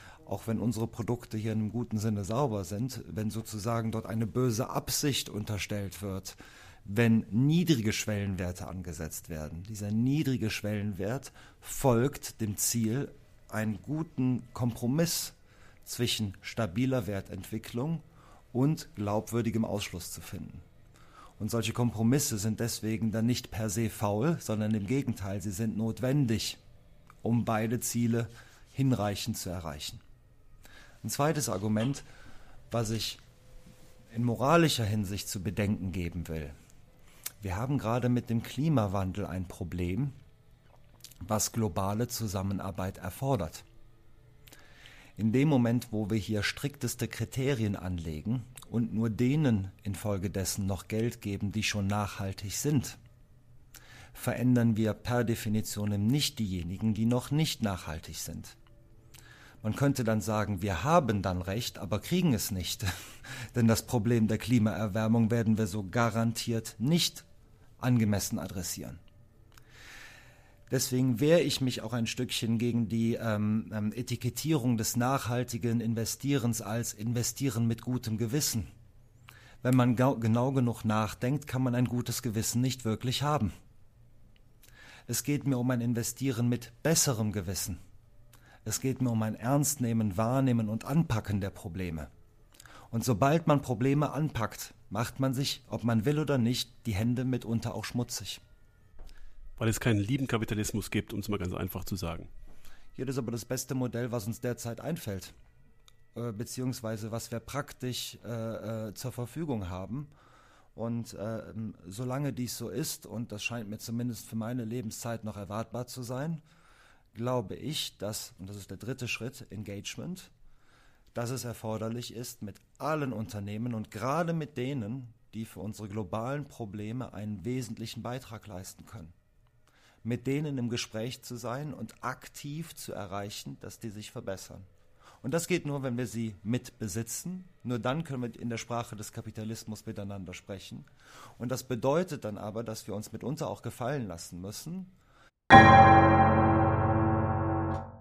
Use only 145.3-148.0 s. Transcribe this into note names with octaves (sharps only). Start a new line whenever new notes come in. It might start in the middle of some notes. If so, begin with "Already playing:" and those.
F#1 A2 G5 C6 G#6 A#6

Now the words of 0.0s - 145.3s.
auch wenn unsere Produkte hier in einem guten Sinne sauber sind, wenn sozusagen dort eine böse Absicht unterstellt wird, wenn niedrige Schwellenwerte angesetzt werden. Dieser niedrige Schwellenwert folgt dem Ziel, einen guten Kompromiss zwischen stabiler Wertentwicklung und glaubwürdigem Ausschluss zu finden. Und solche Kompromisse sind deswegen dann nicht per se faul, sondern im Gegenteil, sie sind notwendig, um beide Ziele hinreichend zu erreichen. Ein zweites Argument, was ich in moralischer Hinsicht zu bedenken geben will. Wir haben gerade mit dem Klimawandel ein Problem, was globale Zusammenarbeit erfordert. In dem Moment, wo wir hier strikteste Kriterien anlegen und nur denen infolgedessen noch Geld geben, die schon nachhaltig sind, verändern wir per Definition nicht diejenigen, die noch nicht nachhaltig sind. Man könnte dann sagen, wir haben dann recht, aber kriegen es nicht. Denn das Problem der Klimaerwärmung werden wir so garantiert nicht angemessen adressieren. Deswegen wehre ich mich auch ein Stückchen gegen die ähm, ähm, Etikettierung des nachhaltigen Investierens als Investieren mit gutem Gewissen. Wenn man genau genug nachdenkt, kann man ein gutes Gewissen nicht wirklich haben. Es geht mir um ein Investieren mit besserem Gewissen. Es geht mir um ein Ernstnehmen, Wahrnehmen und Anpacken der Probleme. Und sobald man Probleme anpackt, macht man sich, ob man will oder nicht, die Hände mitunter auch schmutzig. Weil es keinen lieben Kapitalismus gibt, um es mal ganz einfach zu sagen. Hier ist aber das beste Modell, was uns derzeit einfällt. Äh, beziehungsweise was wir praktisch äh, äh, zur Verfügung haben. Und äh, solange dies so ist, und das scheint mir zumindest für meine Lebenszeit noch erwartbar zu sein, glaube ich, dass, und das ist der dritte Schritt, Engagement, dass es erforderlich ist, mit allen Unternehmen und gerade mit denen, die für unsere globalen Probleme einen wesentlichen Beitrag leisten können, mit denen im Gespräch zu sein und aktiv zu erreichen, dass die sich verbessern. Und das geht nur, wenn wir sie mit besitzen. Nur dann können wir in der Sprache des Kapitalismus miteinander sprechen. Und das bedeutet dann aber, dass wir uns mitunter auch gefallen lassen müssen,